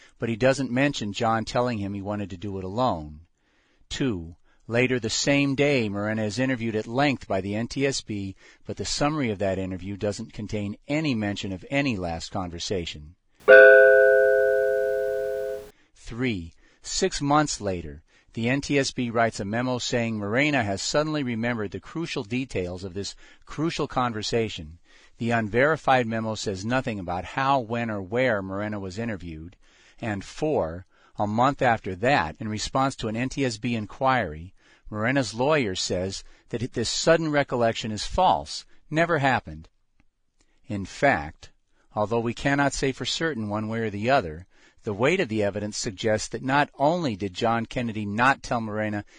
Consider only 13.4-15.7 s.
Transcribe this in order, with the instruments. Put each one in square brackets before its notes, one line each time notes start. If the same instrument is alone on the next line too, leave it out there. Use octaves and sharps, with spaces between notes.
[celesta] G#4 C5 E5 F#6 G6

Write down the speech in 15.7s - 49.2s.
3. Six months later, the NTSB writes a memo saying Morena has suddenly remembered the crucial details of this crucial conversation. The unverified memo says nothing about how, when, or where Morena was interviewed. And 4. A month after that, in response to an NTSB inquiry, Morena's lawyer says that this sudden recollection is false, never happened. In fact, although we cannot say for certain one way or the other, the weight of the evidence suggests that not only did John Kennedy not tell Morena